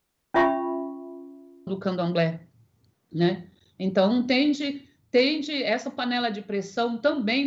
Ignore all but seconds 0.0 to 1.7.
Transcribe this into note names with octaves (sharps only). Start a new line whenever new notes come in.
C#4 F4 E5 B5 C#6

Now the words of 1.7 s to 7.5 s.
do candomblé, né? Então, tende tende essa panela de pressão também